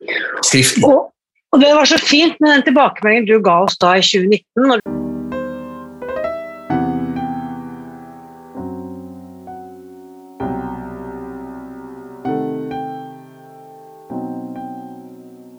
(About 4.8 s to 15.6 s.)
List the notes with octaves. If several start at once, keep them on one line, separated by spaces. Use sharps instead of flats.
E2 D#3 G3
C5
B4
C5
D#5
E5
E2 C3 E3 B3 F#5
G5
F#2 F#3 C4
F#5
C2 B2 F#3 G5
C3 D#3 A3 F#5
G5
B2 F#3 C4 D#4 G5
G5